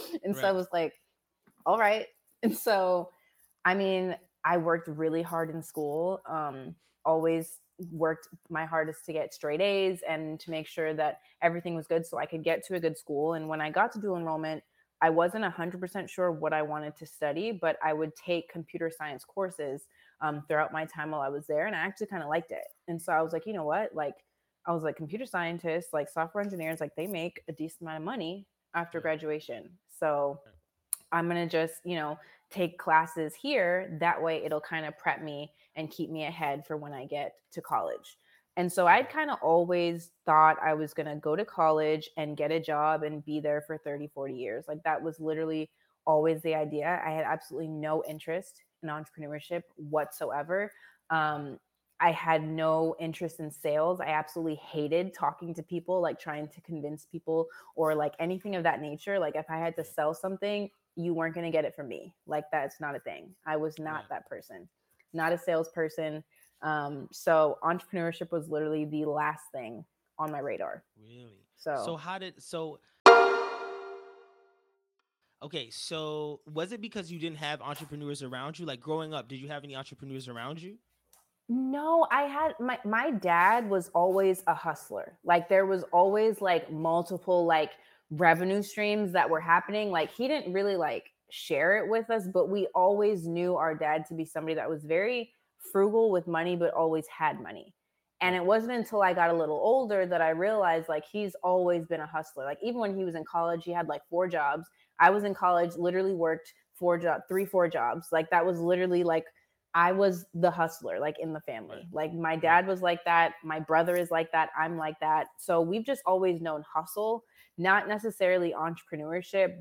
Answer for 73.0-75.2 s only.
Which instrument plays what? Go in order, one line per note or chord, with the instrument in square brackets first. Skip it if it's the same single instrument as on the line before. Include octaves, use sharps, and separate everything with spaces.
[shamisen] G4 A#4 F5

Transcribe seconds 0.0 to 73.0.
And so I was like, all right. And so, I mean, I worked really hard in school. Um, always worked my hardest to get straight A's and to make sure that everything was good so I could get to a good school. And when I got to dual enrollment, I wasn't 100% sure what I wanted to study, but I would take computer science courses um, throughout my time while I was there. And I actually kind of liked it. And so I was like, you know what? Like, I was like, computer scientists, like software engineers, like they make a decent amount of money after graduation. So I'm going to just, you know, take classes here. That way it'll kind of prep me and keep me ahead for when I get to college. And so I'd kind of always thought I was going to go to college and get a job and be there for 30, 40 years. Like that was literally always the idea. I had absolutely no interest in entrepreneurship whatsoever. Um, I had no interest in sales. I absolutely hated talking to people, like trying to convince people or like anything of that nature. Like if I had to sell something, you weren't going to get it from me. Like that's not a thing. I was not that person, not a salesperson. Um, so entrepreneurship was literally the last thing on my radar. really So, so how did so